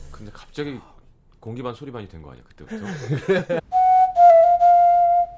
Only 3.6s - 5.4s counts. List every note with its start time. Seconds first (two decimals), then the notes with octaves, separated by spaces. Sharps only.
3.73 F#5
4.17 F5
4.30 E5
4.44 F5
4.60 F5